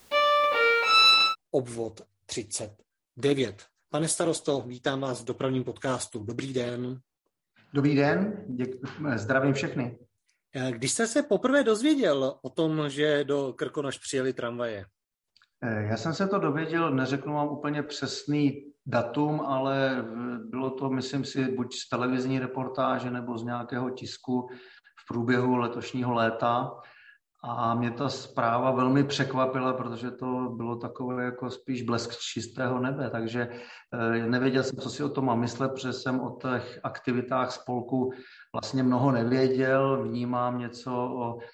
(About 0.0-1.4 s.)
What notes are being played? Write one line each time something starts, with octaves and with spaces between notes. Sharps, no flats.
D5
A#4
E6